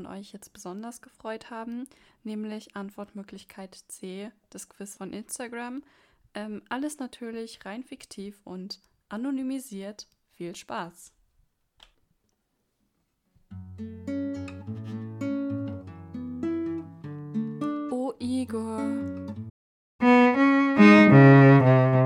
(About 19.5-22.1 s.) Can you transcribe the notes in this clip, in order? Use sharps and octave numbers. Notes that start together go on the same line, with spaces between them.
B3
C#4
G#3 D#4
C#3
C3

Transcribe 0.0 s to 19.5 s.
euch jetzt besonders gefreut haben, nämlich Antwortmöglichkeit C, das Quiz von Instagram. Ähm, alles natürlich rein fiktiv und anonymisiert. Viel Spaß! Igor,